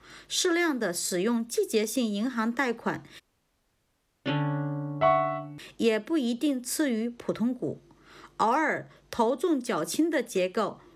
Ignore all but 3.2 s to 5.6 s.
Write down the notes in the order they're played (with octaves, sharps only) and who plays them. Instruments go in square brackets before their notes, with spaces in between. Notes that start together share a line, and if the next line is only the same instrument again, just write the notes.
[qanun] D3 C#4 D4
[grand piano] E5 F#5 C#6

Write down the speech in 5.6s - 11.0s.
也不一定次于普通股。偶尔头重脚轻的结构，